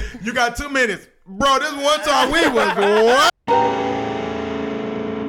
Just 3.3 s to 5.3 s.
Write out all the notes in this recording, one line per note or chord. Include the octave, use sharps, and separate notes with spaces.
A3 C#4 G4 G#4 B4 A#5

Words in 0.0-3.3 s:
You got two minutes, bro. This one time we was